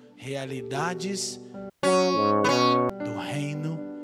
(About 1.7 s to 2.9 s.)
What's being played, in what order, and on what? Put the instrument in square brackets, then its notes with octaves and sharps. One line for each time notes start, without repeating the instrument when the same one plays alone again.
[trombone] F#3 [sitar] C#4
[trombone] G#2
[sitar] B3
[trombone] B2 [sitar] C#4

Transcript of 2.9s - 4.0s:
reino